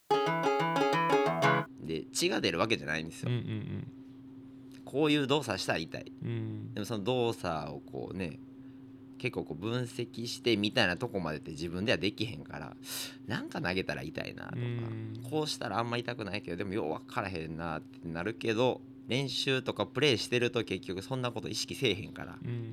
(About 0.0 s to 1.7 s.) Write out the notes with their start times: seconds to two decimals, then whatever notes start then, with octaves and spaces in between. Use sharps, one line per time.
0.11 C#4 G#4
0.26 E3
0.43 C#4 G#4
0.59 E3
0.76 C#4 G#4
0.93 E3
1.10 C#4 G#4
1.26 E2
1.42 C#3 E3 G#3